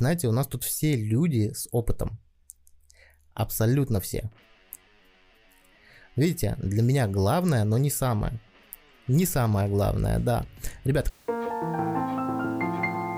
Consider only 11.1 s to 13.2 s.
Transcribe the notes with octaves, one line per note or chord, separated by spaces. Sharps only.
A#3
A#3 A5
E3
G5
A2
C4 A5
C4
E6
A2
F6
A2
F3 C7
A2
C7
F3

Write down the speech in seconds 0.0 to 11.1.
знаете, у нас тут все люди с опытом. Абсолютно все. Видите, для меня главное, но не самое. Не самое главное, да. Ребята,